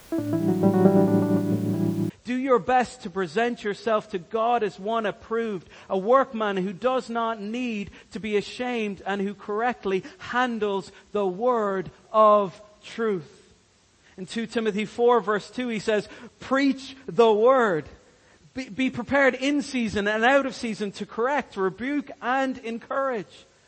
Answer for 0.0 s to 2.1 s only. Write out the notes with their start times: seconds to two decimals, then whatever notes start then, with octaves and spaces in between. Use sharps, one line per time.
0.12 E4
0.18 A2 D4
0.33 E3 E4
0.40 G3
0.48 F#3 F#4
0.63 A2 G3 G4
0.74 F#3 F#4
0.85 E3 G3 E4
0.96 D4
1.07 A2 D4
1.22 D4
1.30 G3
1.37 D4
1.52 A2
1.74 E3 G3 E4